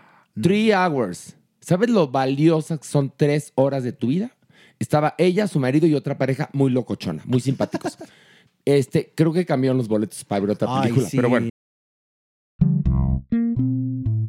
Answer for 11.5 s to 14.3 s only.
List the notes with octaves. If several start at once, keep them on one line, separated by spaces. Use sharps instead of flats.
D3 F3 G3
D1 C2 F3
A#3
B2 C4
A2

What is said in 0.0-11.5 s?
three hours. ¿Sabes lo valiosas que son tres horas de tu vida? Estaba ella, su marido y otra pareja muy locochona, muy simpáticos. Este, creo que cambiaron los boletos para ver otra Ay, película, sí, pero bueno.